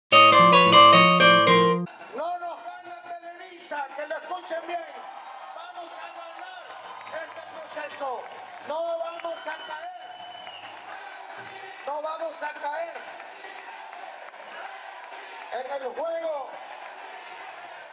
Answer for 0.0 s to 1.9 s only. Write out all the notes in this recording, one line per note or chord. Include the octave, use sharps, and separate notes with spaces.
A2 C#5 D#5
C5 D5
F3
B4 C#5
A2
C5 D5
F3 C#5 D#5
A2 C5 D5
F3 A#4 C5